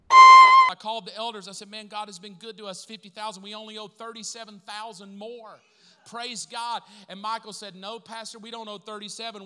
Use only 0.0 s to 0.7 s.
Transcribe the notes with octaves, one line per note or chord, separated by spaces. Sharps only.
C6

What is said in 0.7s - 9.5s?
I called the elders. I said, Man, God has been good to us 50,000. We only owe 37,000 more. Praise God. And Michael said, No, Pastor, we don't owe 37.